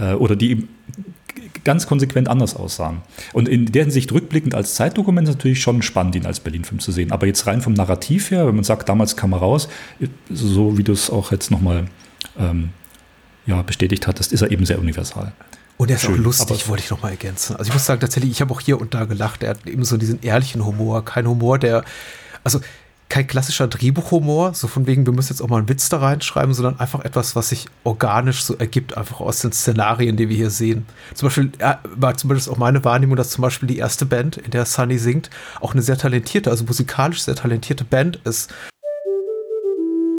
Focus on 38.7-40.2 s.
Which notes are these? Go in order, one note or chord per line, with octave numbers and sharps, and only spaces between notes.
D5
G4
A4
A4
G4
E4